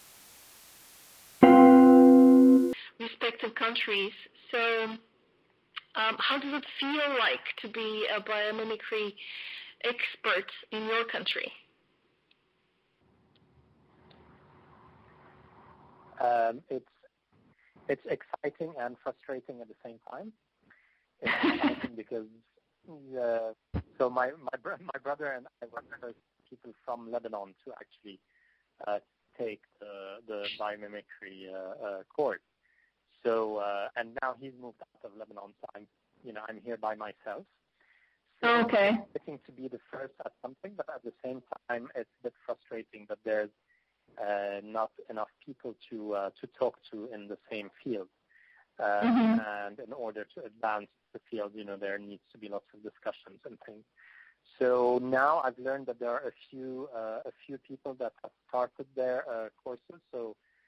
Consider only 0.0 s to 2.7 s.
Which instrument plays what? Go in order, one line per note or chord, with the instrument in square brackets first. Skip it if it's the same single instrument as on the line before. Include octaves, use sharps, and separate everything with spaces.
[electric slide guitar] C4 F4 B4 F5 G5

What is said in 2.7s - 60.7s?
respective countries. So um, how does it feel like to be a biomimicry expert in your country? Um, it's it's exciting and frustrating at the same time. It's exciting because uh, so my my my brother and I were the first people from Lebanon to actually uh, take the the biomimicry uh, uh, course. So uh, and now he's moved out of Lebanon, so I'm you know I'm here by myself. So okay. It's exciting to be the first at something, but at the same time, it's a bit frustrating that there's uh, not enough people to uh, to talk to in the same field. Uh, mm-hmm. And in order to advance the field, you know, there needs to be lots of discussions and things. So now I've learned that there are a few uh, a few people that have started their uh, courses. So